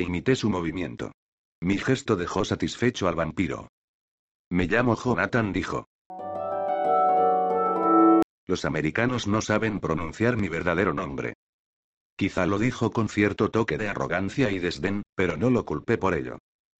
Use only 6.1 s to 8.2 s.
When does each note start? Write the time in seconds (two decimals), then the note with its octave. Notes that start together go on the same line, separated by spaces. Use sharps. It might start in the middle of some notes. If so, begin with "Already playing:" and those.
Already playing: F#3
6.19 G2 D5
6.35 E5
6.51 G3 G5
6.68 F#5
6.84 F#2 E5
7.09 C#5
7.17 F#2 D5
7.49 F#2 A4
7.66 G4
7.76 E4
7.83 D3 F#4
7.98 A4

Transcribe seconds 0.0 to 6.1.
imité su movimiento. Mi gesto dejó satisfecho al vampiro. Me llamo Jonathan, dijo.